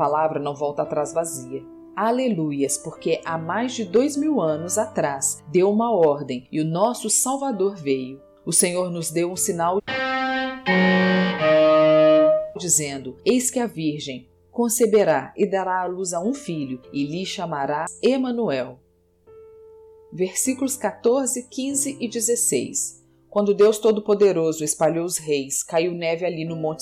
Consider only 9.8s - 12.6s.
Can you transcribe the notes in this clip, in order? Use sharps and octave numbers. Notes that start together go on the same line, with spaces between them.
C4
F#3 A#4 C5 G#5 A#6 C#7
D#3 D#5